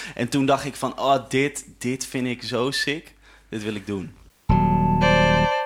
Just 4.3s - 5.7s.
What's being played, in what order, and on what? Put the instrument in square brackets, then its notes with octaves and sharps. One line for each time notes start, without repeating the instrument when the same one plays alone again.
[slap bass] D#1 F#3 [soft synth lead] A5
[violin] C5 D5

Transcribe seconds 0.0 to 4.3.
En toen dacht ik van, oh, dit, dit vind ik zo sick. Dit wil ik doen.